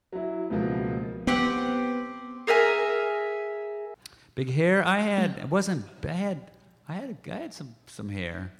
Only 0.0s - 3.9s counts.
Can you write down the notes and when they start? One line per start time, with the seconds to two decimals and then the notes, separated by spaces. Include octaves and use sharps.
0.12 F#3 E4
0.50 C#2 B2 F3 A#3
1.27 B3 C4 G4 F#5
2.47 G#4 A#4 E5 G#5